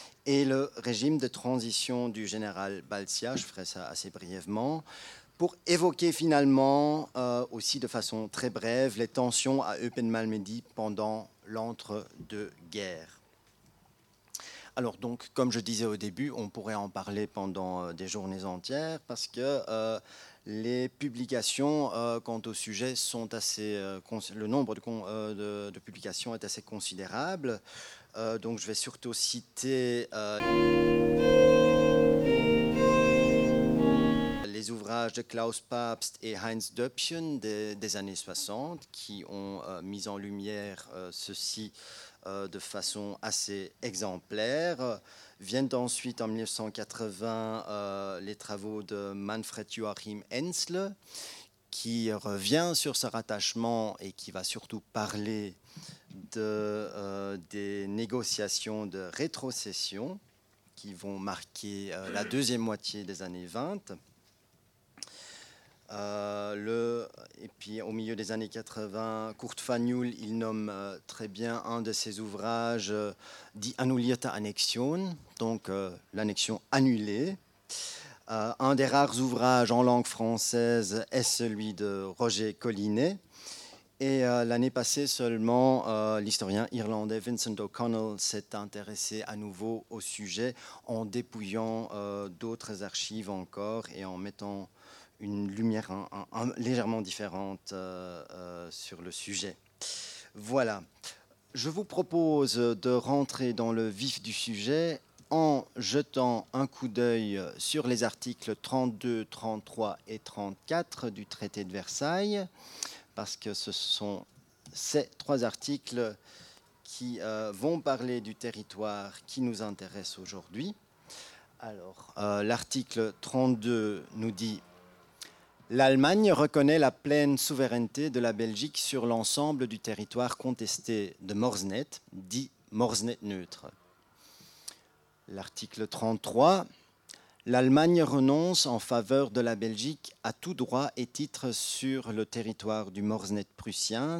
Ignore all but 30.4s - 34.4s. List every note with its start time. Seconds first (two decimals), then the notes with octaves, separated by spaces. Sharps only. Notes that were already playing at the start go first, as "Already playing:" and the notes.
Already playing: D#3 A#3 C#4 F4
31.18 C5
32.22 C3 D#3 A#3 A#4
32.73 C5
33.77 C#4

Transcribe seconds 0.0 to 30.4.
et le régime de transition du général Balsia, je ferai ça assez brièvement, pour évoquer finalement, euh, aussi de façon très brève, les tensions à Eupen-Malmedy pendant l'entre-deux-guerres. Alors donc, comme je disais au début, on pourrait en parler pendant euh, des journées entières parce que euh, les publications euh, quant au sujet sont assez, euh, le nombre de publications est assez considérable. Euh, donc je vais surtout citer euh,